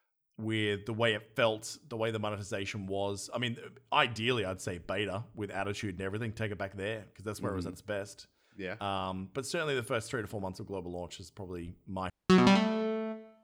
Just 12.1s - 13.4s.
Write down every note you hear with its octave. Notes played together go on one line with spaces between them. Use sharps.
F#3
B2
G3
A3